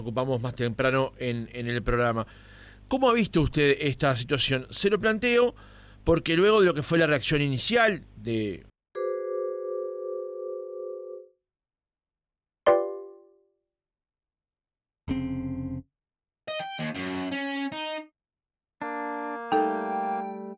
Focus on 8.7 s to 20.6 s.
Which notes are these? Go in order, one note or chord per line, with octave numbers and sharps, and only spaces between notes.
F#4 G#4 B4 C5 D6
F4 G4 B4 D5 C6
F1 C#3 C4
D#5
G5
D#2
F#2
C#4
D#4
A#3 D4
G3 A3 D#4 A4 G5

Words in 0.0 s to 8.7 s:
ocupamos más temprano en, en el programa. ¿Cómo ha visto usted esta situación? Se lo planteo porque luego de lo que fue la reacción inicial de